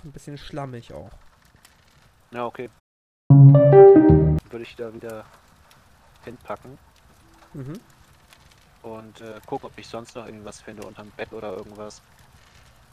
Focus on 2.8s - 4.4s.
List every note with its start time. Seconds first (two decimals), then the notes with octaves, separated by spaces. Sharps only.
3.30 C#3
3.55 D5
3.73 G4
3.96 D#4
4.10 D#2